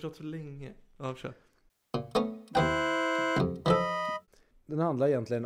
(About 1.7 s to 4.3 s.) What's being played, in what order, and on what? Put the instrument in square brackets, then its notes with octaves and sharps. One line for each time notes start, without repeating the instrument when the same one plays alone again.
[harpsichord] A#2
A3 B3 C#4
[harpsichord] D#2 B3 G5 [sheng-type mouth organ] E4 C5 F#6
[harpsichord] C2 F2
[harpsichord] E3 F3 A4 [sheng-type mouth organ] D#5 B5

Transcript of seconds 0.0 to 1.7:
pratar så länge. Ja, kör.